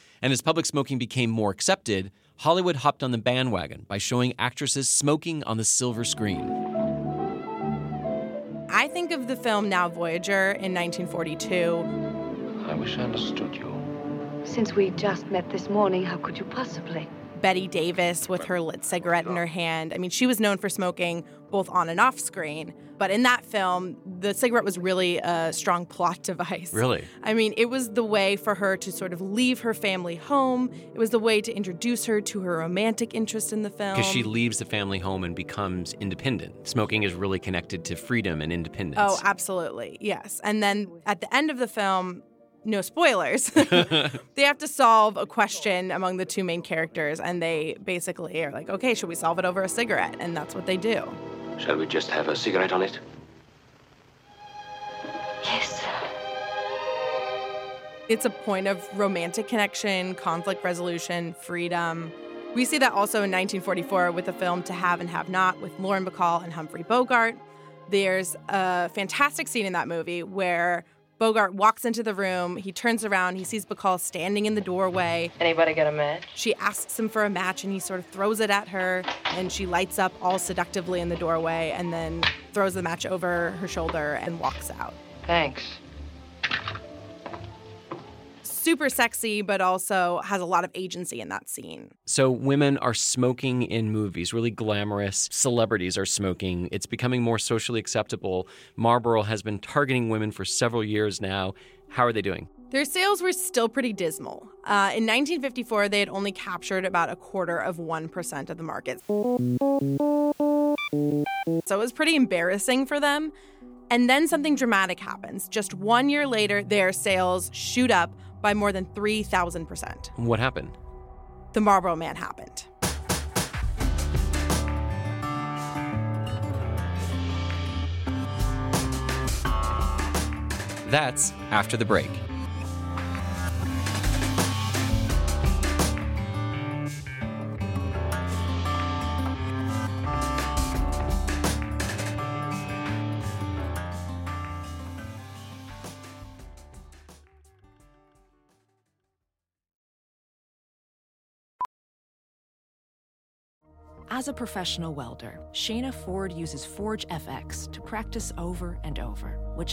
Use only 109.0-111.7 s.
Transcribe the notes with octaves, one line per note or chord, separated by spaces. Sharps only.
G#3
B3
B2
C#4
C#3
D4
D4
D6
D3
D3
G5
E3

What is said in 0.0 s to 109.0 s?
And as public smoking became more accepted, Hollywood hopped on the bandwagon by showing actresses smoking on the silver screen. I think of the film Now Voyager in 1942. I wish I understood you. Since we just met this morning, how could you possibly? Bette Davis with her lit cigarette in her hand. I mean, she was known for smoking both on and off screen. But in that film, the cigarette was really a strong plot device. Really? I mean, it was the way for her to sort of leave her family home. It was the way to introduce her to her romantic interest in the film. Because she leaves the family home and becomes independent. Smoking is really connected to freedom and independence. Oh, absolutely. Yes. And then at the end of the film, no spoilers. they have to solve a question among the two main characters, and they basically are like, okay, should we solve it over a cigarette? And that's what they do. Shall we just have a cigarette on it? Yes. It's a point of romantic connection, conflict resolution, freedom. We see that also in 1944 with the film To Have and Have Not with Lauren Bacall and Humphrey Bogart. There's a fantastic scene in that movie where Bogart walks into the room. He turns around. He sees Bacall standing in the doorway. Anybody got a match? She asks him for a match, and he sort of throws it at her. And she lights up all seductively in the doorway, and then throws the match over her shoulder and walks out. Thanks. Super sexy, but also has a lot of agency in that scene. So, women are smoking in movies, really glamorous. Celebrities are smoking. It's becoming more socially acceptable. Marlboro has been targeting women for several years now. How are they doing? Their sales were still pretty dismal. Uh, in 1954, they had only captured about a quarter of 1% of the market,